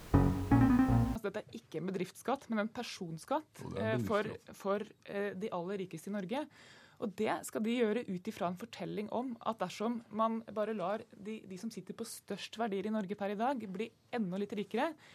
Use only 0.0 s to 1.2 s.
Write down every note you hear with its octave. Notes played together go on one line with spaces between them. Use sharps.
F#1 F#2 C#3
A#1 A#2 C#4
C4
B3
C4
A#1 A#2